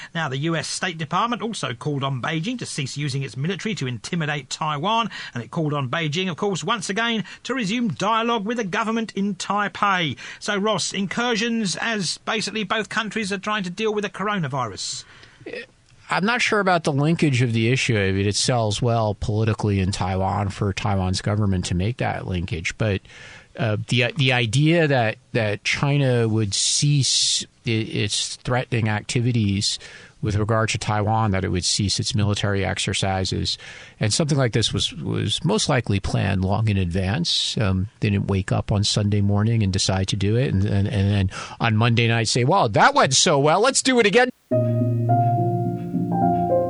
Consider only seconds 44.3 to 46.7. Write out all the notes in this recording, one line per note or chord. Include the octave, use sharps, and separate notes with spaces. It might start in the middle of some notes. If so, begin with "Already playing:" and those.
A#2 D#5
A#2
C3 F5
F3
A#1
A#1
G5
F2 F5
C5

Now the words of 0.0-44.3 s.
Now, the US State Department also called on Beijing to cease using its military to intimidate Taiwan, and it called on Beijing, of course, once again to resume dialogue with the government in Taipei. So, Ross, incursions as basically both countries are trying to deal with the coronavirus. Uh, I'm not sure about the linkage of the issue. I mean, it sells well politically in Taiwan for Taiwan's government to make that linkage, but uh, the the idea that that China would cease its threatening activities with regard to Taiwan that it would cease its military exercises, and something like this was was most likely planned long in advance. Um, they didn't wake up on Sunday morning and decide to do it, and, and, and then on Monday night say, "Well, that went so well, let's do it again